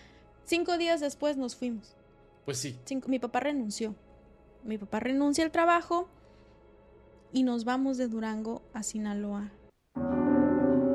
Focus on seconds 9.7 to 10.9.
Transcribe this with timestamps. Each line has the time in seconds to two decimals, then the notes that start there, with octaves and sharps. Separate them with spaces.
9.95 E2 C#4
10.11 F#3 D4
10.27 B2 C4
10.42 F#3 C4
10.57 C3 C#4
10.72 C#4